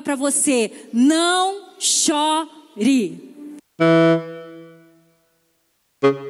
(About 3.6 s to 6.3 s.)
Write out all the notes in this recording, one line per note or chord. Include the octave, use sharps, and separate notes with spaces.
E3
C#3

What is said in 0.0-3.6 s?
para você. Não chore.